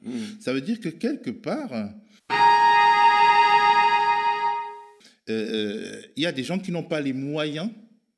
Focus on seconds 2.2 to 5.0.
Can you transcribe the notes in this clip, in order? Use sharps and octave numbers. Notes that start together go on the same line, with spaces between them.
G#4 A#5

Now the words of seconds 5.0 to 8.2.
il y a des gens qui n'ont pas les moyens